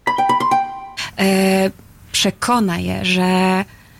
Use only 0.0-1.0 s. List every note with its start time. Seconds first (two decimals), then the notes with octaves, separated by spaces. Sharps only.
0.07 B5
0.18 G5
0.29 B5
0.40 C6
0.51 G5